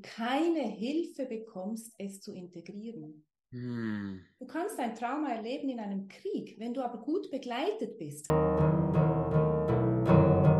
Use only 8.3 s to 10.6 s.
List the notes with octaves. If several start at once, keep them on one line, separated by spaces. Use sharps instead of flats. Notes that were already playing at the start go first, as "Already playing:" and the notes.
Already playing: D#2 D#3 F#3 C4 D#4
F#1 E2 D#3
E1 D#2 D#3 F#3
D#2 D#3 A3
B1 B2 A3 E4
G1 F#2 D#3 F#3 C4
C3 D#3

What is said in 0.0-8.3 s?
keine Hilfe bekommst, es zu integrieren. Mhm. Du kannst ein Trauma erleben in einem Krieg. Wenn du aber gut begleitet bist,